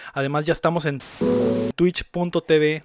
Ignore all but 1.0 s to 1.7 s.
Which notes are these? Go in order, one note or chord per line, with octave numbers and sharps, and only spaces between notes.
A2 F#3 B3 G#4 B4
A4 C#5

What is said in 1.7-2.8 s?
twitch.tv